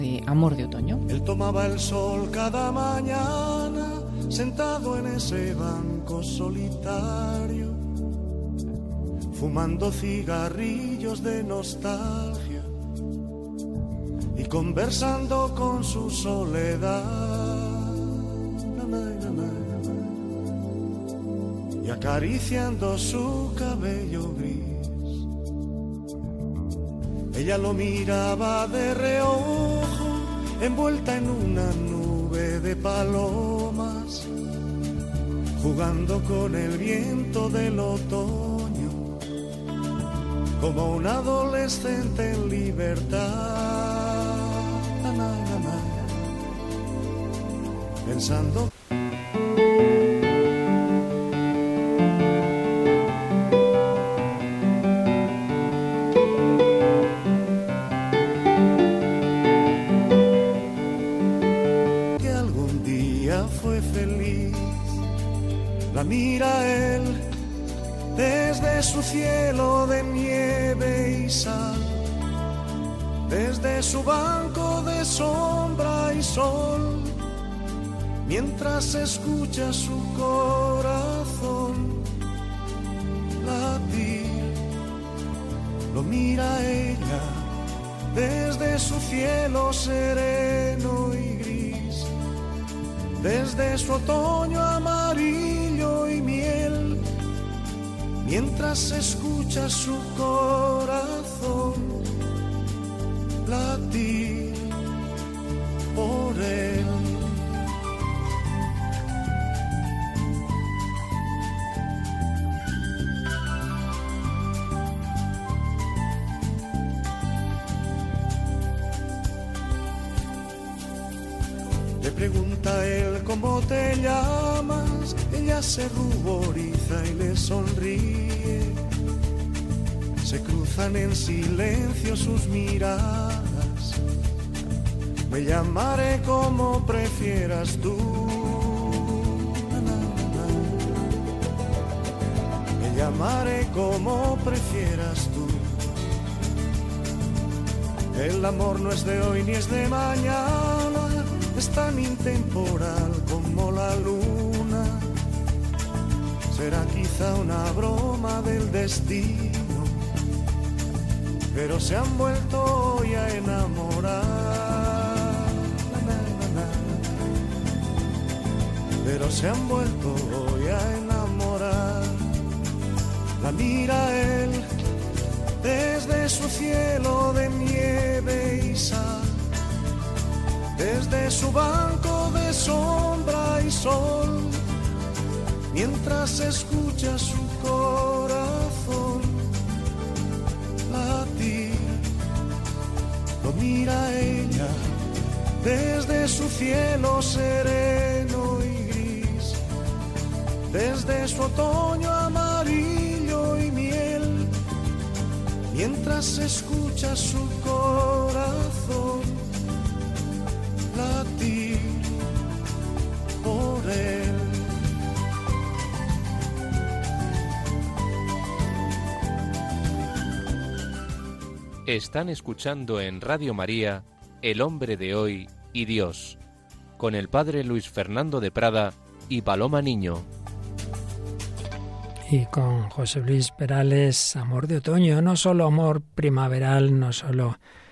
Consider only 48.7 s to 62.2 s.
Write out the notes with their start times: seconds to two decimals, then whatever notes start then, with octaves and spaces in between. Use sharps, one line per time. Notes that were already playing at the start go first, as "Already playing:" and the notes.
48.91 B2
49.12 B2
49.34 A3
49.57 A3 A4
49.79 B2
50.01 B2
50.22 D3 A4
50.45 D3
50.66 G3
50.88 G3
51.10 D3
51.32 D3
51.54 D3
51.76 A3
51.98 F3
52.19 D3
52.42 D3
52.64 A3
52.85 C3 A4
53.08 C3
53.30 G3
53.51 G3 B4
53.74 C3
53.96 C3
54.17 B2
54.40 B2
54.62 G3
54.83 G3
55.06 B2
55.28 B2
55.49 D3
55.72 D3
55.93 A3
56.15 A3 B4
56.38 D3
56.59 D3 B4
56.80 C3
57.03 C3
57.25 G3
57.47 G3
57.68 C3
57.91 C3
58.13 D3 A4
58.35 D3
58.45 G4
58.56 G3
58.78 G3 F4
59.01 D3
59.22 D3
59.44 B2 A4
59.66 B2
59.89 G3
60.10 G3 B4
60.33 B2
60.54 B2
60.77 D3
60.98 D3
61.20 G3
61.42 G3 A4
61.64 D3
61.86 D3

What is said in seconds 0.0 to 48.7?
de Amor de Otoño. Él tomaba el sol cada mañana, sentado en ese banco solitario, fumando cigarrillos de nostalgia y conversando con su soledad. Y acariciando su cabello gris. Ella lo miraba de reojo, envuelta en una nube de palomas, jugando con el viento del otoño, como un adolescente en libertad. Pensando